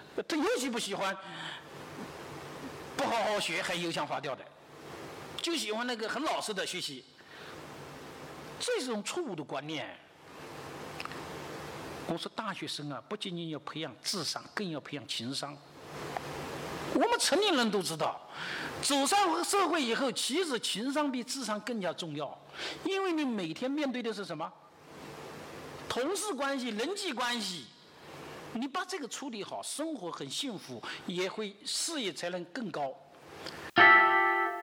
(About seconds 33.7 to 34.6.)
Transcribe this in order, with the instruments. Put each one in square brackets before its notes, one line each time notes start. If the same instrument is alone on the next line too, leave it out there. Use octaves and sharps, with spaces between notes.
[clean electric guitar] F4 G4 A4 D5 E5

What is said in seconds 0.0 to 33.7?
他尤其不喜欢不好好学还油腔滑调的，就喜欢那个很老实的学习。这是种错误的观念。我说大学生啊，不仅仅要培养智商，更要培养情商。成年人都知道，走上社会以后，其实情商比智商更加重要。因为你每天面对的是什么？同事关系、人际关系，你把这个处理好，生活很幸福，也会事业才能更高。